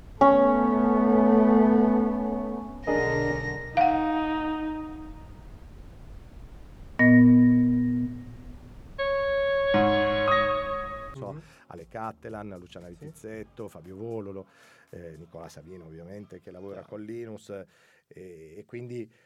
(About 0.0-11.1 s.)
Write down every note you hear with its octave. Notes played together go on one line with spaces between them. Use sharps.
A3 B3 C#4
B1 D3 D4 G#4 A#4 D#5 A#6
D#4 F5 F#5
A#2 B3 D#5 A#6
C#5
G#2
D#6 A#6